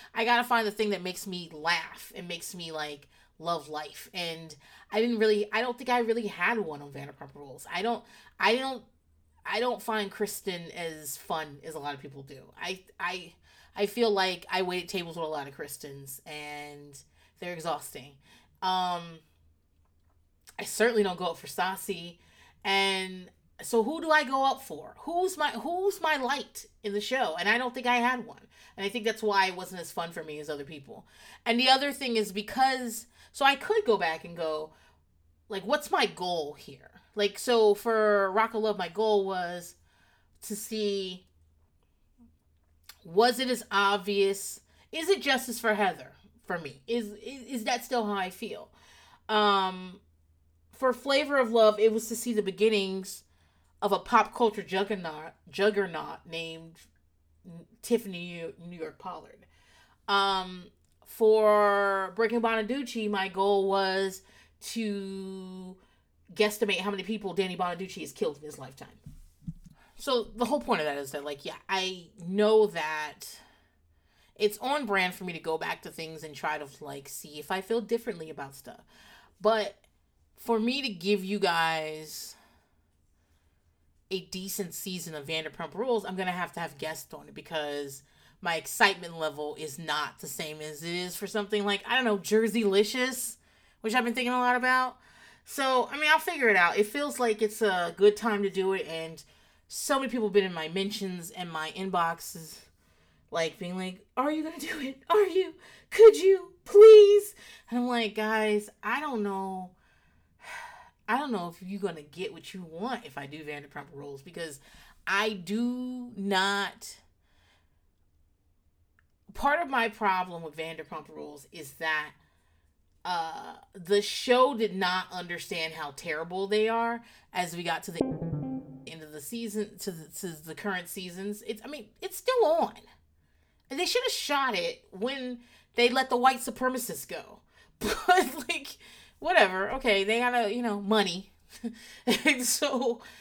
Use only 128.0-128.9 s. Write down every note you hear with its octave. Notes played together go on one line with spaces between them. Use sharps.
C4
D#3
E3
D3
C4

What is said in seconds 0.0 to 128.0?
I gotta find the thing that makes me laugh and makes me like love life. And I didn't really, I don't think I really had one on Vanderpump Rules. I don't, I don't, I don't find Kristen as fun as a lot of people do. I, I, I feel like I waited tables with a lot of Kristens and they're exhausting. Um, I certainly don't go up for Stassi. And so who do I go up for? Who's my who's my light in the show? And I don't think I had one. And I think that's why it wasn't as fun for me as other people. And the other thing is because so I could go back and go like what's my goal here? Like so for Rock of Love my goal was to see was it as obvious? Is it justice for Heather for me? Is is, is that still how I feel? Um for Flavor of Love, it was to see the beginnings of a pop culture juggernaut, juggernaut named Tiffany New York Pollard. Um, for Breaking Bonaduce, my goal was to guesstimate how many people Danny Bonaduce has killed in his lifetime. So the whole point of that is that, like, yeah, I know that it's on brand for me to go back to things and try to like see if I feel differently about stuff. But for me to give you guys a decent season of Vanderpump Rules, I'm gonna have to have guests on it because my excitement level is not the same as it is for something like I don't know Jerseylicious, which I've been thinking a lot about. So I mean, I'll figure it out. It feels like it's a good time to do it, and so many people have been in my mentions and my inboxes, like being like, "Are you gonna do it? Are you? Could you please?" And I'm like, guys, I don't know I don't know if you're gonna get what you want if I do Vanderpump Rules because I do not. Part of my problem with Vanderpump Rules is that uh, the show did not understand how terrible they are as we got to the